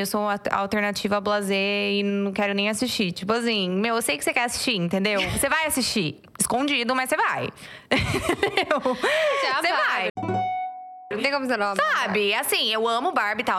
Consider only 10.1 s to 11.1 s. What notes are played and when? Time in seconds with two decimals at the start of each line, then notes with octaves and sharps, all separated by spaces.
10.17 F#5
10.23 E4
10.28 F#4
10.34 F#5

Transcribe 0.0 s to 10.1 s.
eu sou a a alternativa blazer e não quero nem assistir. Tipo assim, meu, eu sei que você quer assistir, entendeu? Você vai assistir. Escondido, mas você vai. Você vai.